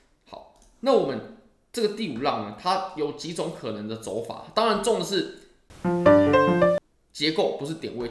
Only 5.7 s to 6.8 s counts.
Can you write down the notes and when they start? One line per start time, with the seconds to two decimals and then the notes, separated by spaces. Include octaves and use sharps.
5.84 F3
6.06 G2 D5
6.27 D3
6.33 C5
6.47 F3
6.62 D5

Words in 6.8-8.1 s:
结构，不是点位。